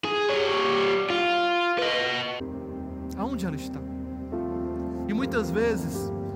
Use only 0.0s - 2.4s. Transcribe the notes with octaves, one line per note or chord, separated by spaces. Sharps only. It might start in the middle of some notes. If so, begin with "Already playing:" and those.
G#4
G3 C#5
F4
B4 D#5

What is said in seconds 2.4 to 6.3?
Aonde ela está? E muitas vezes,